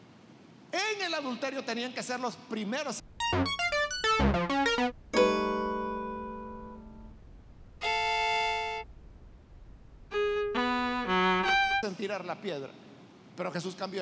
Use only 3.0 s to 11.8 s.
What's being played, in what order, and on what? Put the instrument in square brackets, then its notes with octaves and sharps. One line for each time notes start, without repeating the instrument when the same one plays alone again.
[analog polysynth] A#5
F#2
C#6
F5
D5
F#6
A4
C#2
F3
C#4
A#4
B3
[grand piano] G3 A3 D#4 [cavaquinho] B4 C#5
[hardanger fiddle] A4 F5
[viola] G#4
B3
F#3
G5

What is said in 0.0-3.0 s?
en el adulterio tenían que ser los primeros